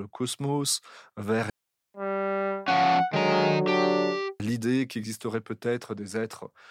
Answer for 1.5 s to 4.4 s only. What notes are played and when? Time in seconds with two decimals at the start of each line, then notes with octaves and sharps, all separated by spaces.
1.97 G3
2.68 F3 C#4 F#5
3.13 D3 D#3 F#3 G#3 A#5
3.67 D4 G4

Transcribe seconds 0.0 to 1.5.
le cosmos, vers